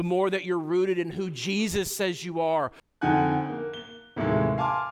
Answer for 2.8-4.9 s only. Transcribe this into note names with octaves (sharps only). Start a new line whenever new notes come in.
F2 D3 D#4 F#5 G#5 F#6
A#3
G7
D#2 A2 C3 E3 G#3
F5 G#5 A5 C6 D6 F6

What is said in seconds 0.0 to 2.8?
more that you're rooted in who Jesus says you are,